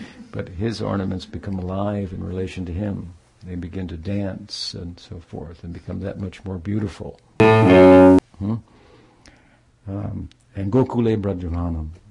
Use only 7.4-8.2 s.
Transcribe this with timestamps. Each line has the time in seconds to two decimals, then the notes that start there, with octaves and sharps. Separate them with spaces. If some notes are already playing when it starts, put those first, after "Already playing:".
Already playing: A2
7.66 F#2 C#4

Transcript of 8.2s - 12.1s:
Hmm? Um, and Gokule Brajamanam,